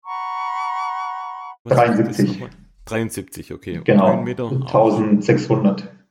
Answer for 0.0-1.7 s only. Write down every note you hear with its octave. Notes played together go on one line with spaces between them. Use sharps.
F#5 A#5 B5 C#6